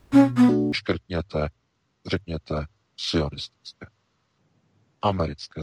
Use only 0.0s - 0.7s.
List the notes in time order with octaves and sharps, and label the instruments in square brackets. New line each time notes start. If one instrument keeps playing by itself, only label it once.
[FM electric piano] B2 [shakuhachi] C#4
[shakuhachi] B3
[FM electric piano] A3 D4 F#4